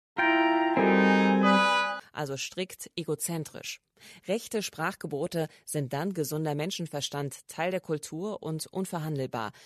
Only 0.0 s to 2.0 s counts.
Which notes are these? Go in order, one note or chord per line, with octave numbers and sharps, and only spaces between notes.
E4 F4 G5 A#5 G6 A6 D7
G3 C4 D#4 F#4 A4 A#4 G#5
B4 D5 D#6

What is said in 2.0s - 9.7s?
also strikt egozentrisch. Rechte Sprachgebote sind dann gesunder Menschenverstand, Teil der Kultur und unverhandelbar.